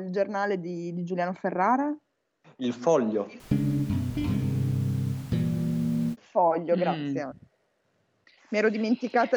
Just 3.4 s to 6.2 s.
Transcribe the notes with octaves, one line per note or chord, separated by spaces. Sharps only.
C#3 G#3 D4
F#2 B2
G1 D4
G2 C3 D#3 G#3
A#2 E3 G3